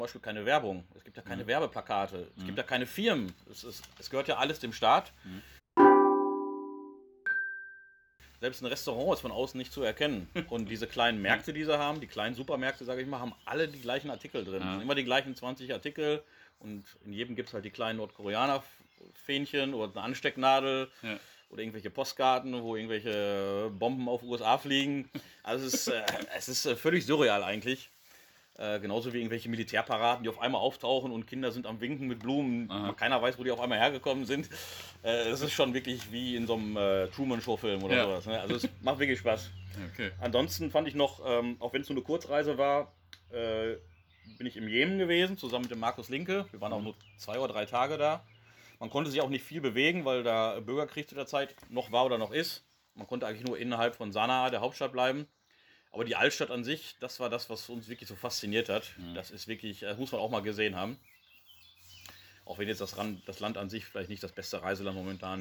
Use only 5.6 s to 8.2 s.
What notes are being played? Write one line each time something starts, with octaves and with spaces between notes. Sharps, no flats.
D4 F4 G4 B5
G6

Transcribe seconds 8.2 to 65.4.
Selbst ein Restaurant ist von außen nicht zu erkennen. Und diese kleinen Märkte, die sie haben, die kleinen Supermärkte, sage ich mal, haben alle die gleichen Artikel drin. Ja. immer die gleichen 20 Artikel. Und in jedem gibt es halt die kleinen Nordkoreaner-Fähnchen oder eine Anstecknadel. Ja oder irgendwelche Postkarten, wo irgendwelche Bomben auf USA fliegen. Also es ist, äh, es ist äh, völlig surreal eigentlich. Äh, genauso wie irgendwelche Militärparaden, die auf einmal auftauchen und Kinder sind am Winken mit Blumen. Aha. Keiner weiß, wo die auf einmal hergekommen sind. Äh, es ist schon wirklich wie in so einem äh, Truman-Show-Film oder ja. sowas. Ne? Also es macht wirklich Spaß. Okay. Ansonsten fand ich noch, ähm, auch wenn es nur eine Kurzreise war, bin ich im Jemen gewesen, zusammen mit dem Markus Linke. Wir waren auch nur zwei oder drei Tage da. Man konnte sich auch nicht viel bewegen, weil da Bürgerkrieg zu der Zeit noch war oder noch ist. Man konnte eigentlich nur innerhalb von Sanaa, der Hauptstadt, bleiben. Aber die Altstadt an sich, das war das, was uns wirklich so fasziniert hat. Mhm. Das ist wirklich, das muss man auch mal gesehen haben. Auch wenn jetzt das, Rand, das Land an sich vielleicht nicht das beste Reiseland momentan